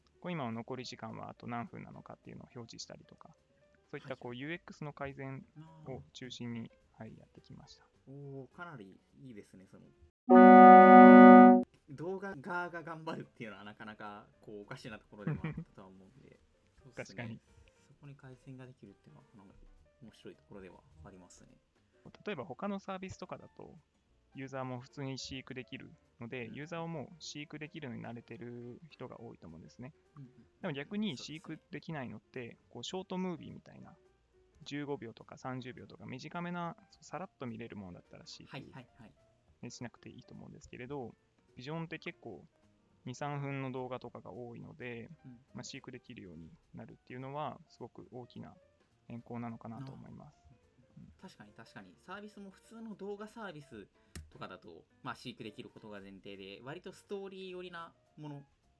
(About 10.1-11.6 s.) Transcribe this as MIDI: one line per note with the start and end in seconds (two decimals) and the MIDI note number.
10.30 11.60 54
10.30 11.60 55
10.30 11.60 59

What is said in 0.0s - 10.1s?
こう今の残り時間はあと何分なのかっていうのを表示したりとか、そういったこう UX の改善 を中心に、はい、やってきました。おーかなりいいですね、その